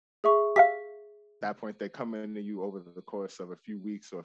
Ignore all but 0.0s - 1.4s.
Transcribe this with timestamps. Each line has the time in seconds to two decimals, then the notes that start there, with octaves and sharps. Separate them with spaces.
0.24 G#4 E5 C#6
0.56 G4 E5 F5 B6